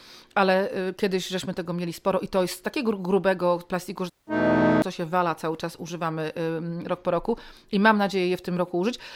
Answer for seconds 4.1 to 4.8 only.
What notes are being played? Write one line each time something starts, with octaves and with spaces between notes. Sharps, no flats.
E2 B2 A3 D#4